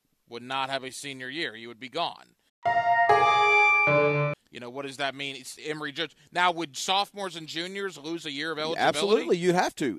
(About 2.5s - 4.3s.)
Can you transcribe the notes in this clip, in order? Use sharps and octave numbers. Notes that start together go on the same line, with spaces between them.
F5 A#5
G#4 D6
D3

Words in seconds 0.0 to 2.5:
would not have a senior year. He would be gone.